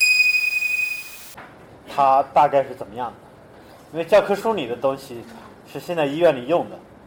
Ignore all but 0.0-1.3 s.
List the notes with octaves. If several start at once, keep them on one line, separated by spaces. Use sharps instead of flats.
D#7